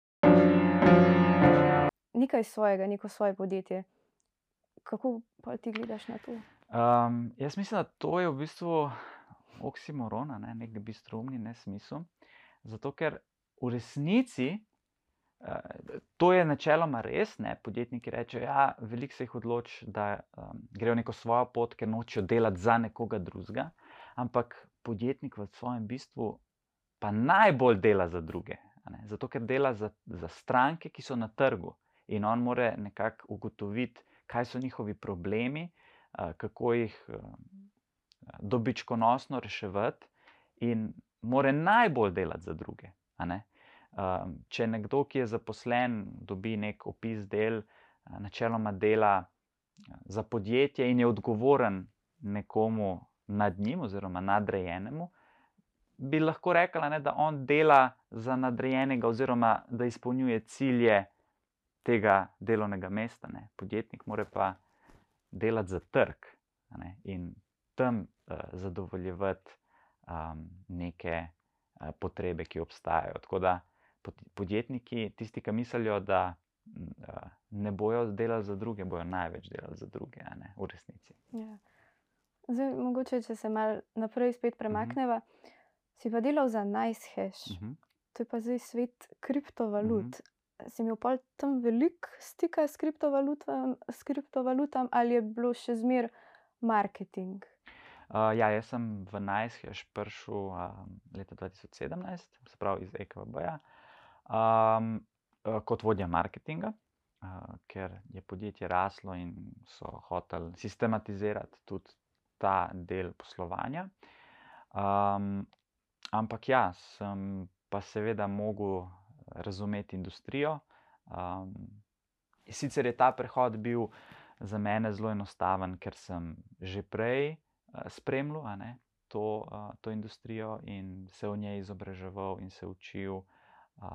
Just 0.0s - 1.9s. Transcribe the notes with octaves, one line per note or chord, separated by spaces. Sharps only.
F#2 F3 D4
F#2 F3
F2 D3 F3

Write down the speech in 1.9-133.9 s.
nekaj svojega, neko svoje podjetje. Kako pa ti gledaš na to? Um, jaz mislim, da to je v bistvu oksimoron, ne nek bistrumni nesmisel. Zato, ker v resnici uh, to je načeloma res. Ne? Podjetniki rečejo, da ja, veliko se jih odloči, da um, grejo neko svojo pot, ker nočejo delati za nekoga drugega. Ampak podjetnik v svojem bistvu pa najbolj dela za druge. Zato, ker dela za, za stranke, ki so na trgu in on mora nekako ugotoviti, kaj so njihovi problemi, uh, kako jih uh, dobičkonosno reševati, in mora najbolj delati za druge. ne. Um, če nekdo, ki je zaposlen, dobi nek opis del, uh, načeloma dela uh, za podjetje in je odgovoren nekomu nad njim, oziroma nadrejenemu, bi lahko rekla, ne, da on dela za nadrejenega, oziroma da izpolnjuje cilje tega delovnega mesta. Ne. Podjetnik mora pa delati za trg ne, in tam uh, zadovoljevati um, neke uh, potrebe, ki obstajajo. Tako da podjetniki, tisti, ki mislijo, da uh, ne bojo delali za druge, bojo največ delali za druge, ne v resnici. Ja. Zdaj, mogoče, če se malo naprej spet premakneva, si pa delal za NiceHash, Mhm. to je pa zdaj svet kriptovalut. Si imel pol tam veliko stika s, kriptovalutam, s kriptovalutam, ali je bilo še zmer marketing? Uh, ja, jaz sem v Najshash prišel um, leta 2017, se pravi iz EKB-ja, um, kot vodja marketinga, uh, ker je podjetje raslo in so hoteli sistematizirati tudi ta del poslovanja. Um, ampak ja, sem pa seveda mogel razumeti industrijo. Um, sicer je ta prehod bil za mene zelo enostaven, ker sem že prej uh, spremljal to, uh, to industrijo in se v njej izobraževal in se učil.